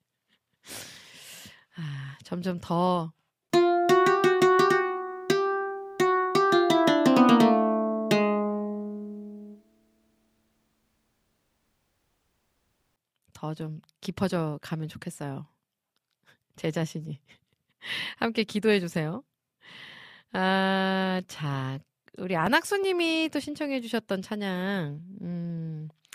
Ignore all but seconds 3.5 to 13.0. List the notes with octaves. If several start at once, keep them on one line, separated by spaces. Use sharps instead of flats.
F4
F#4
G4
F#4
F#4
G4
F#4
G4
F#4
G4
F4
E4
D4
C4
B3
A#3
A3
G#3